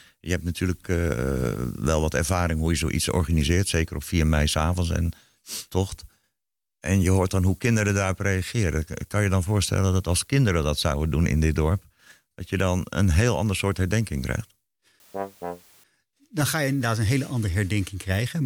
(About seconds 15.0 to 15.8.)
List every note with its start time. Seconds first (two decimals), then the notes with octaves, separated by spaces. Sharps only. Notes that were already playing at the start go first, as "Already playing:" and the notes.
15.14 G2
15.42 F2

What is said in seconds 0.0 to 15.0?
Je hebt natuurlijk uh, wel wat ervaring hoe je zoiets organiseert, zeker op 4 mei s'avonds en tocht. En je hoort dan hoe kinderen daarop reageren. Kan je dan voorstellen dat als kinderen dat zouden doen in dit dorp, dat je dan een heel ander soort herdenking krijgt?